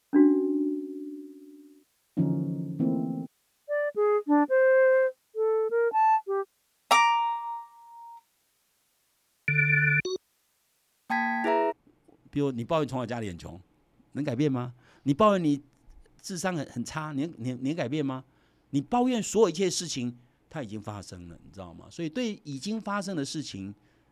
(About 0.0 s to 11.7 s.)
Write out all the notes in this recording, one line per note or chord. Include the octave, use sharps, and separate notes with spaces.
C#4 D4 F#4
D3 E3 F3 A#3 C#4 D#4
E3 A3 A#3 C4 D#4 E4
D5
G#4
D4
C5
A4
A#4
A5
G4
A#5 D6
D3
F#4
A#3 G5 A5 G#6 B6
E4 G#4 B4 E5 A#5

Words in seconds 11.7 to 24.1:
比如你抱怨从小家里很穷，能改变吗？你抱怨你智商很很差，你你你能改变吗？你抱怨所有一切事情，它已经发生了，你知道吗？所以对已经发生的事情，